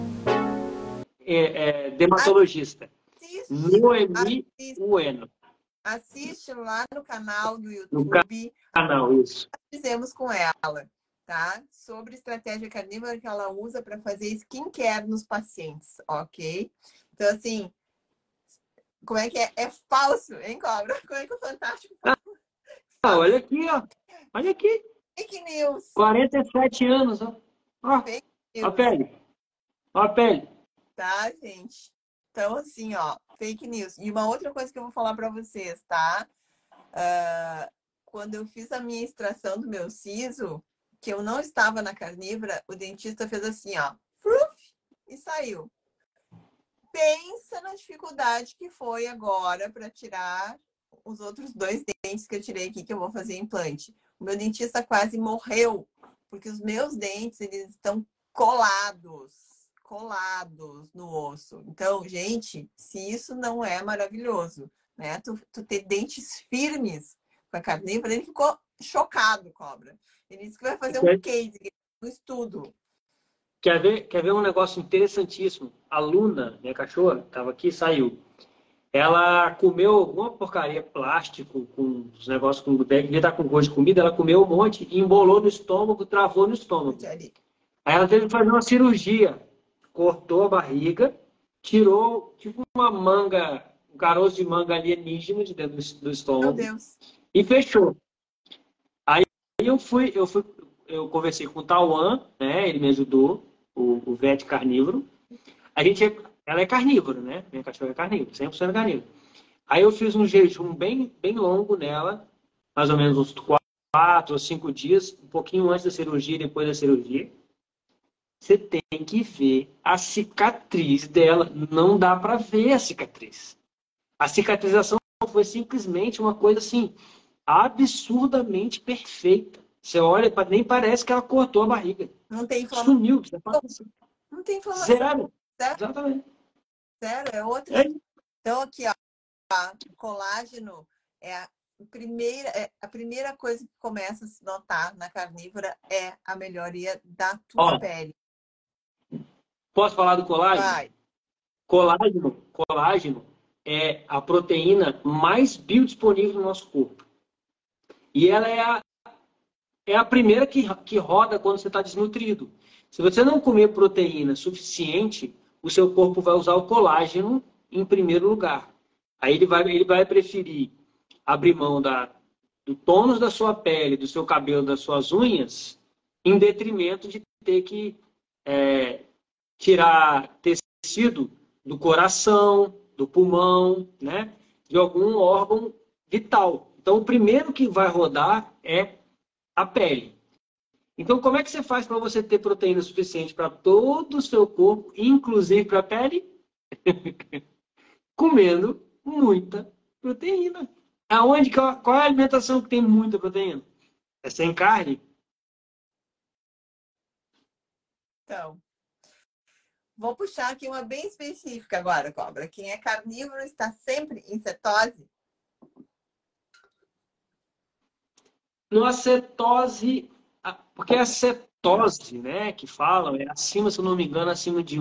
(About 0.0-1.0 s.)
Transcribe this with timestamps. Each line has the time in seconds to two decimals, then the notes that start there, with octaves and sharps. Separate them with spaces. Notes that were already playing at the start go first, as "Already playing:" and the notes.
Already playing: G#2 F3 A#3
0.26 B2 G#3 C#4 F#4 A4